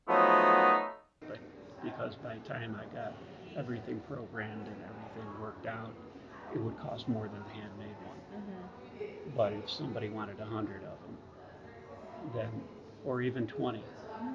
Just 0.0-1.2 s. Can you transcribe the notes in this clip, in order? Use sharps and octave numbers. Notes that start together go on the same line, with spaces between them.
F3 F#3 A3 B3 D#4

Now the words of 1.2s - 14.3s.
But because by the time I got everything programmed and everything worked out, it would cost more than the handmade one. Mhm. But if somebody wanted a hundred of them, then, or even 20,